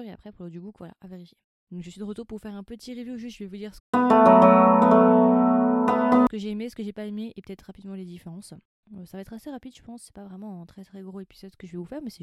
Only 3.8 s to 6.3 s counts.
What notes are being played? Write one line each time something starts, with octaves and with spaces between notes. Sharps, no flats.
B3
A3
F#3
F#3
B3
A3
B3
B3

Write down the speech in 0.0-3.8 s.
Et après, pour l'audiobook, voilà, à vérifier. Je suis de retour pour faire un petit review, juste je vais vous dire ce